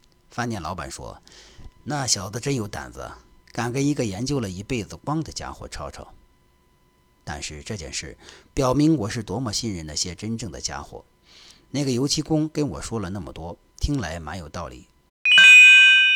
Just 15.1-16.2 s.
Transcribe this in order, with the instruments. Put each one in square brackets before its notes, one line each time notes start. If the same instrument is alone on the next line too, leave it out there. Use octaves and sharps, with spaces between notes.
[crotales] D#7
F#7
G6
D#7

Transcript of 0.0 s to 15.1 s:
饭店老板说：“那小子真有胆子，敢跟一个研究了一辈子光的家伙吵吵。”但是这件事表明我是多么信任那些真正的家伙。那个油漆工跟我说了那么多，听来蛮有道理。